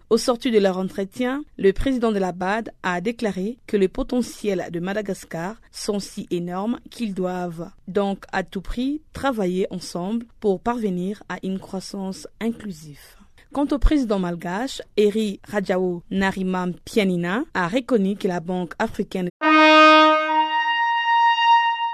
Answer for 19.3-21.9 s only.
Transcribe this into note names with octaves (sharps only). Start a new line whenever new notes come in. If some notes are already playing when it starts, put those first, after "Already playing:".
D#4
A#5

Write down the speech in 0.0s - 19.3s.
Au sortir de leur entretien, le président de la BAD a déclaré que les potentiels de Madagascar sont si énormes qu'ils doivent donc à tout prix travailler ensemble pour parvenir à une croissance inclusive. Quant au président malgache, Eri Rajao Narimam Pianina a reconnu que la Banque africaine de